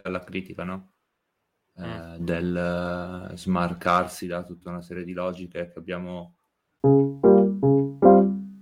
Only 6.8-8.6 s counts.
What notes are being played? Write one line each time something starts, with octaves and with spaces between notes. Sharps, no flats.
C#3
G3 A#3 F4
C#3
G3 C4 F4